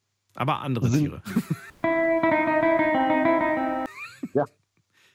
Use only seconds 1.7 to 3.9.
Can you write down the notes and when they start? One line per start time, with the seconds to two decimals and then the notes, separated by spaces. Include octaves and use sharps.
1.84 E4
2.23 E4
2.32 D#4
2.47 D#4
2.63 E4
2.79 D#4
2.95 C4
3.10 D#4
3.25 E4
3.41 D#4
3.57 C4